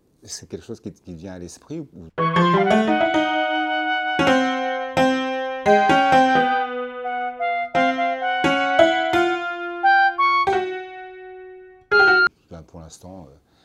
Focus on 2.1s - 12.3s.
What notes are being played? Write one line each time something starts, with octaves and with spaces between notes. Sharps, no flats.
E3 C#6
F3 C#6
C6
G3 F5
F#5
A3
D#4 F#5
E4
D#4
C#4
C4
C4
G#3 G5
C#4
C4
B3
F#5
F5
C4 F5
F5
F#5
C#4
E4
F4
G5
C#6
G4
F#4
G#4 F6
G4
F#4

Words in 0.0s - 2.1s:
c'est quelque chose qui, te vient à l'esprit ou